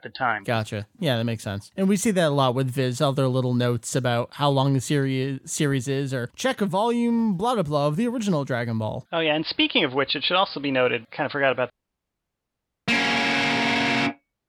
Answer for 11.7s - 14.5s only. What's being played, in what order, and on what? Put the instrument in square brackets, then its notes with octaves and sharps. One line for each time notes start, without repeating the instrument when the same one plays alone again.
[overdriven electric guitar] A#3 C#4